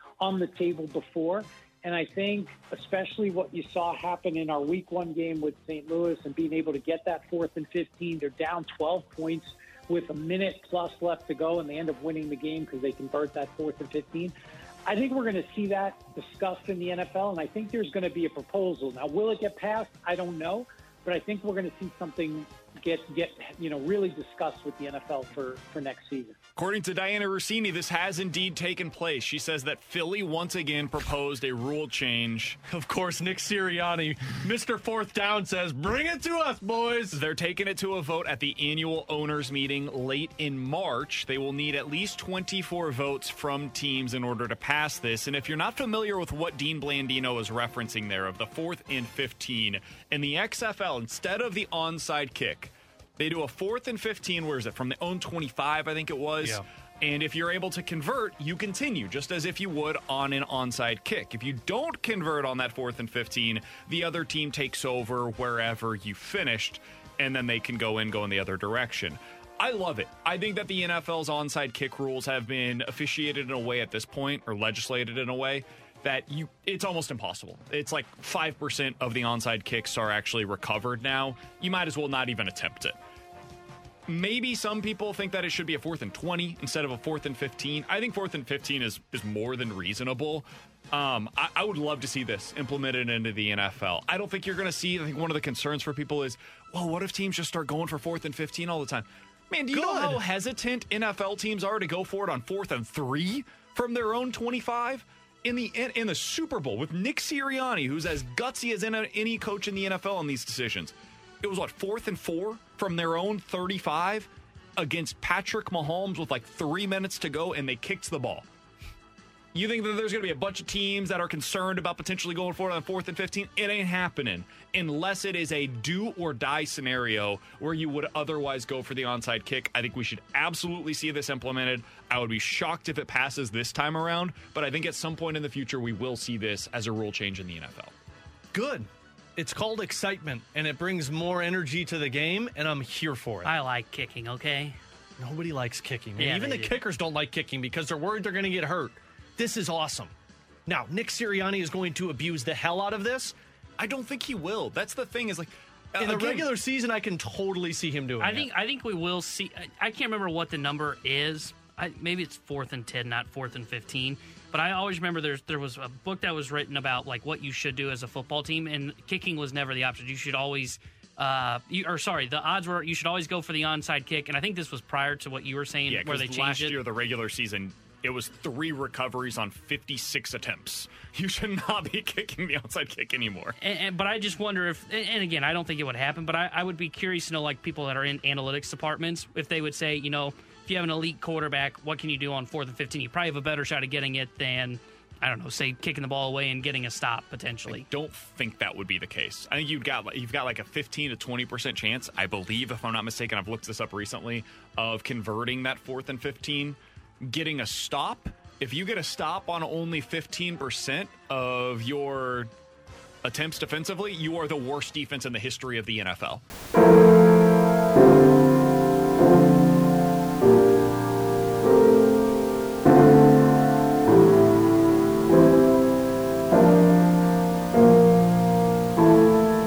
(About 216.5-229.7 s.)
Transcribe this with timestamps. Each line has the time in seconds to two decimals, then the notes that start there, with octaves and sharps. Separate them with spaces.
216.74 F3 A3 E4 A#4
217.96 D3 G3 C4 F4
219.19 D3 F3 C4 F4
220.41 A#2 G3 D4 G4
221.63 A3 C4 G4 A#4
222.85 D3 A3 C4 F4
224.07 A2 E3 G3
225.30 E3 G3 C4 E4
226.52 F3 A#3 D4
227.74 A#2 F3 A#3
228.97 E3 A3 E4 A4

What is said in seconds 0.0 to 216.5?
on the table before. And I think, especially what you saw happen in our week one game with St. Louis and being able to get that fourth and 15, they're down 12 points with a minute plus left to go, and they end up winning the game because they convert that fourth and 15. I think we're going to see that discussed in the NFL, and I think there's going to be a proposal. Now, will it get passed? I don't know, but I think we're going to see something get get you know really discussed with the NFL for for next season. According to Dianna Russini, this has indeed taken place. She says that Philly once again proposed a rule change. Of course, Nick Sirianni, Mr. Fourth Down, says, "Bring it to us, boys." They're taking it to a vote at the annual owners meeting late in March. They will need at least 24 votes from teams in order to pass this. And if you're not familiar with what Dean Blandino is referencing there of the fourth and 15 in the XFL, instead of the onside kick, they do a fourth and 15. Where is it? From the own 25, I think it was. Yeah. And if you're able to convert, you continue just as if you would on an onside kick. If you don't convert on that fourth and 15, the other team takes over wherever you finished, and then they can go in, go in the other direction. I love it. I think that the NFL's onside kick rules have been officiated in a way at this point, or legislated in a way that you it's almost impossible. It's like 5% of the onside kicks are actually recovered now. You might as well not even attempt it. Maybe some people think that it should be a fourth and 20 instead of a fourth and 15. I think fourth and 15 is is more than reasonable. Um, I, I, would love to see this implemented into the NFL. I don't think you're going to see. I think one of the concerns for people is, well, what if teams just start going for fourth and 15 all the time? Man, do you Good. know how hesitant NFL teams are to go for it on fourth and three from their own 25? In the in, the Super Bowl with Nick Sirianni, who's as gutsy as any coach in the NFL on these decisions, it was what fourth and four from their own 35 against Patrick Mahomes with like three minutes to go, and they kicked the ball. You think that there's going to be a bunch of teams that are concerned about potentially going for it on fourth and 15? It ain't happening unless it is a do or die scenario where you would otherwise go for the onside kick. I think we should absolutely see this implemented. I would be shocked if it passes this time around, but I think at some point in the future we will see this as a rule change in the NFL. Good. It's called excitement, and it brings more energy to the game, and I'm here for it. I like kicking, okay? Nobody likes kicking. Yeah, Even the do. kickers don't like kicking because they're worried they're going to get hurt. This is awesome. Now, Nick Sirianni is going to abuse the hell out of this. I don't think he will. That's the thing is like uh, In the again- regular season, I can totally see him doing I think I think we will see. I, I can't remember what the number is. I, maybe it's fourth and ten, not fourth and fifteen. But I always remember there's there was a book that was written about like what you should do as a football team, and kicking was never the option. You should always. Uh, you, or sorry, the odds were you should always go for the onside kick, and I think this was prior to what you were saying, Yeah, where they changed last it. year, the regular season, it was three recoveries on 56 attempts. You should not be kicking the onside kick anymore. And, and- but I just wonder if, and and again, I don't think it would happen, but I, I would be curious to know, like people that are in analytics departments, if they would say, you know, if you have an elite quarterback, what can you do on fourth and fifteen? You probably have a better shot of getting it than I don't know, say kicking the ball away and getting a stop potentially. don't think that would be the case. I think you've got you've got like a 15 to 20 percent chance, I believe, if I'm not mistaken. I've looked this up recently of converting that fourth and 15, getting a stop. If you get a stop on only 15 percent of your attempts defensively, you are the worst defense in the history of the NFL.